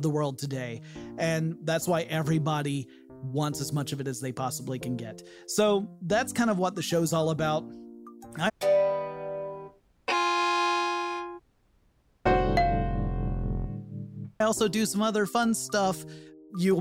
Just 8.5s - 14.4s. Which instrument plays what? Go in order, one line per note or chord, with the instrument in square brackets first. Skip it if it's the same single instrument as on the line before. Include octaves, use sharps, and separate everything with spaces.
[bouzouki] D#3 G3 B3 B4
[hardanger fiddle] F4 G#5
[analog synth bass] F1 [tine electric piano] A2 D3 G3 [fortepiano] F#4 C5 F#5
[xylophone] F5